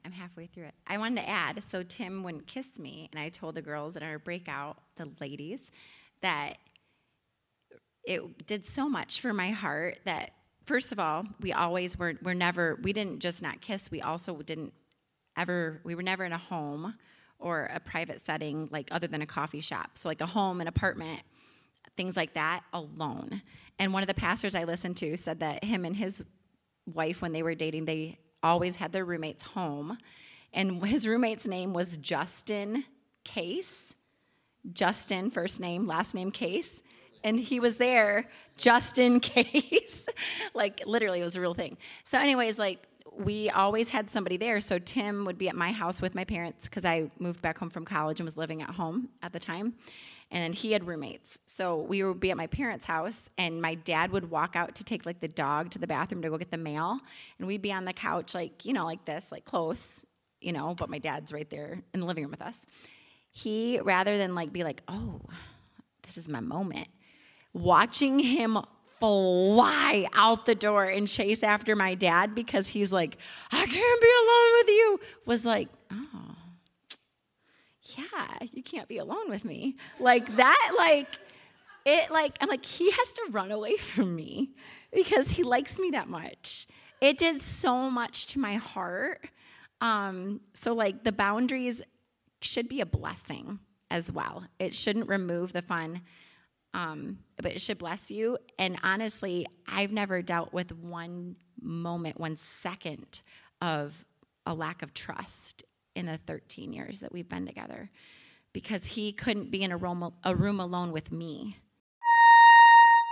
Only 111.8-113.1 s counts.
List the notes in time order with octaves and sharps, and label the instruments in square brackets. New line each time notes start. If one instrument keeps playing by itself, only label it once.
[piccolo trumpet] A#5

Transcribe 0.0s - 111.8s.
I'm halfway through it. I wanted to add so Tim wouldn't kiss me, and I told the girls at our breakout, the ladies, that it did so much for my heart that first of all, we always were we're never we didn't just not kiss, we also didn't ever we were never in a home or a private setting like other than a coffee shop. So like a home, an apartment, things like that alone. And one of the pastors I listened to said that him and his wife when they were dating, they always had their roommates home. And his roommate's name was Justin Case. Justin, first name, last name Case. And he was there just in case. like literally, it was a real thing. So, anyways, like we always had somebody there. So Tim would be at my house with my parents because I moved back home from college and was living at home at the time. And he had roommates. So we would be at my parents' house, and my dad would walk out to take like the dog to the bathroom to go get the mail. And we'd be on the couch, like, you know, like this, like close, you know, but my dad's right there in the living room with us. He, rather than like be like, oh, this is my moment, watching him fly out the door and chase after my dad because he's like, I can't be alone with you, was like, oh, yeah, you can't be alone with me. Like that, like, it, like, I'm like, he has to run away from me because he likes me that much. It did so much to my heart. Um, so, like, the boundaries should be a blessing as well. It shouldn't remove the fun um, but it should bless you. And honestly, I've never dealt with one moment, one second of a lack of trust in the 13 years that we've been together because he couldn't be in a room, a room alone with me,